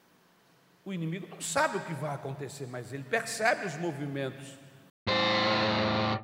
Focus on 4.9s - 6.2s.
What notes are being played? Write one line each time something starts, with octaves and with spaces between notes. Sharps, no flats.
A2 C5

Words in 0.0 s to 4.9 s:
O inimigo não sabe o que vai acontecer, mas ele percebe os movimentos